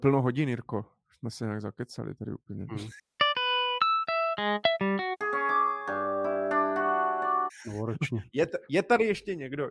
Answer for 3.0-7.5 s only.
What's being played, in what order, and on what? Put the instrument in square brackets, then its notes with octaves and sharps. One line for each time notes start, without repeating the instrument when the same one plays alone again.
[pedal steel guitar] D5
B4
E6
E5
G#3
E5
G3
F#4
[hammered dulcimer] G#4
C#4
D6
G2
E4
D4
F#4
D5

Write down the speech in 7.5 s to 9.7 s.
Ročně. Je, t- je tady ještě někdo?